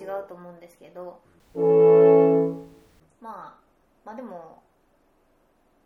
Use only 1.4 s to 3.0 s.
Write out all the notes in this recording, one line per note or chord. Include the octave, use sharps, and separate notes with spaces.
E3 C#4 A4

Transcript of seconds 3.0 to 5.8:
まあ、まあでも、